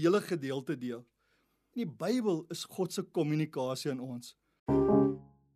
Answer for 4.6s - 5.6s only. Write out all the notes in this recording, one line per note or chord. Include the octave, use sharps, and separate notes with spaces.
C#2 G4
C#3 G#3